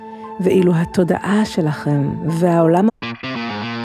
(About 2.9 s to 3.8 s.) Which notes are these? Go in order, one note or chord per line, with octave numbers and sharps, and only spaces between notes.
A#2
C3
A#2
G#2
A#2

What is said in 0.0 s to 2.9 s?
ואילו התודעה שלכם והעולם